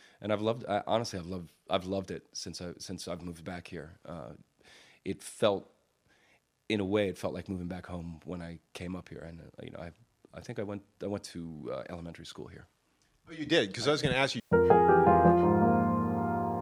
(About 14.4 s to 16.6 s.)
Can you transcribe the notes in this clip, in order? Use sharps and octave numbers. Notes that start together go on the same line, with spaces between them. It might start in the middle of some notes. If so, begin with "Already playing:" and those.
F2 A#4
F2 G#4
E3 G4
F2 F4
F3
G#2
A#3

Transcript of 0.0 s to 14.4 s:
and I've loved. I, honestly, I've loved. I've loved it since I since I've moved back here. Uh, it felt, in a way, it felt like moving back home when I came up here. And uh, you know, I I think I went I went to uh, elementary school here. Oh, you did because I was going to ask you.